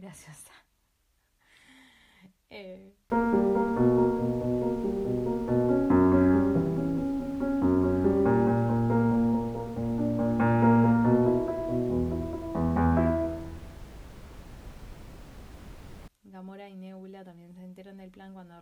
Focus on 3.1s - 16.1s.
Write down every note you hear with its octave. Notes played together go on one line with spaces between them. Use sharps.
A#3
G3
A#3
B2
A#3
B2
B2
A#3
G3
B2
A#3
B2
C#4
F#2
C#4
G3
E3
C#4
C#4
C#4
C#4
F#2
C#4
G3
A#2
A#2
A#2
A#3
A#2
A#3
A#3
A#2
D4
A#2
A#2
A#3
A#3
B2
E4
E4
B2
E2
E4
E4
E2
E2
E4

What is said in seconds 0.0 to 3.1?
graciosa. Eh,